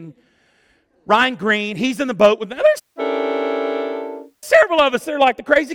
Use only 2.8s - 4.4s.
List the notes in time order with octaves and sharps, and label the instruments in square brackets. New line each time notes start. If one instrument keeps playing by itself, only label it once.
[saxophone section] C#4 D4 E4 G4 A4 A#4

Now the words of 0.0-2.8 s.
and Ryan Green, he's in the boat with me. There's